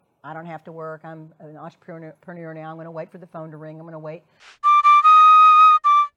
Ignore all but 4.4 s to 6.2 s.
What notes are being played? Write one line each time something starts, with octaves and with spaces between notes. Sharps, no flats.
D6
D6
D#6
D6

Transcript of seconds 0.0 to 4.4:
I don't have to work. I'm an entrepreneur now. I'm going to wait for the phone to ring. I'm going to wait